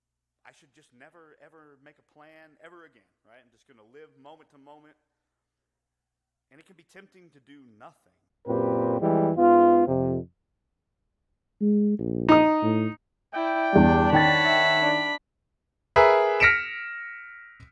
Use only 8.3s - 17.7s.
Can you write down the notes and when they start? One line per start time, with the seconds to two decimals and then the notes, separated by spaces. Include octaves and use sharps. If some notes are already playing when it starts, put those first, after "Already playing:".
8.47 F#2 A#2 C4 G4 B4
9.00 F2 E3 G3 G#3
9.37 G#2 B3 F4
9.87 F2 C3
11.61 G#3
11.99 A#1
12.29 D#4 D#6
12.62 A2
13.34 E4 D5 G5
13.73 E2 G2 D4
14.12 D#3 C#5 F#5 G5 A5 B5 A6
14.45 E5
14.82 D4
15.96 G#4 A#4 B4 E5
16.40 F6 A#6 B6 C#7 D7 E7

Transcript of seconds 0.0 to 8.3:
I should just never, ever make a plan ever again, right? I'm just going to live moment to moment. And it can be tempting to do nothing,